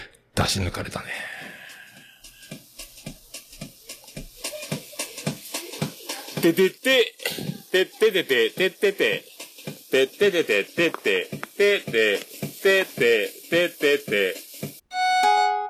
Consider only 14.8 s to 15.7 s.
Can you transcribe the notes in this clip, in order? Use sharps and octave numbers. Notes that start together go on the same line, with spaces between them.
F#5
G#4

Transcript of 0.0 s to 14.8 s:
出し抜かれたね。ててて、てっててて、てってて、てっててて、てって、てて、てて、てて、てて、